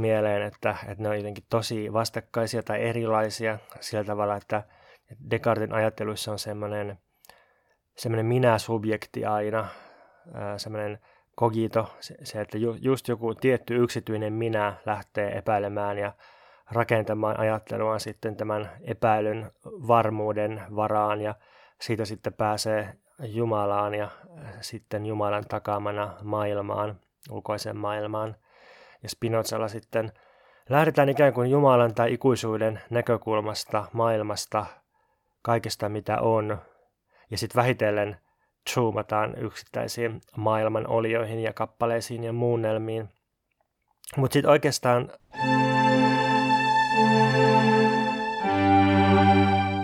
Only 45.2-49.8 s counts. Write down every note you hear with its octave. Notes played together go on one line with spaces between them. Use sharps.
C3 A3 C4 A5
C3 A3 C4
G2 G3 D4 G5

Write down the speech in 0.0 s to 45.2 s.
mieleen, että, että ne on jotenkin tosi vastakkaisia tai erilaisia sillä tavalla, että Descartin ajatteluissa on semmoinen– semmoinen minä-subjekti aina, semmoinen kogito, se, että ju, just joku tietty yksityinen minä lähtee epäilemään ja rakentamaan ajattelua sitten tämän epäilyn varmuuden varaan ja siitä sitten pääsee Jumalaan ja sitten Jumalan takaamana maailmaan, ulkoiseen maailmaan. Ja Spinozalla sitten lähdetään ikään kuin Jumalan tai ikuisuuden näkökulmasta maailmasta, kaikesta mitä on, ja sitten vähitellen zoomataan yksittäisiin maailman olioihin ja kappaleisiin ja muunnelmiin. Mutta sitten oikeastaan